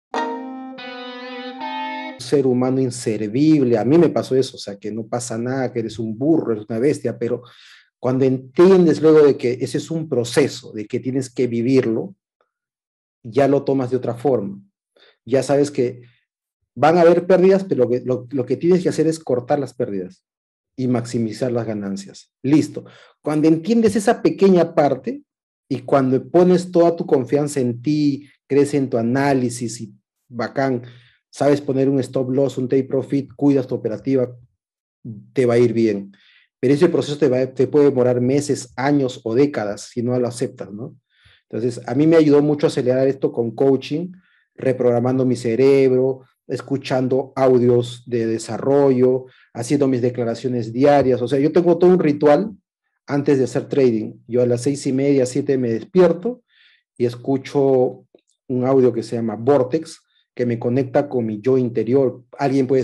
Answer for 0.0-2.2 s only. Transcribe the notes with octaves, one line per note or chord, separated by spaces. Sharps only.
A#3 C4 D#4 A#4
B3 C4
D#4 A5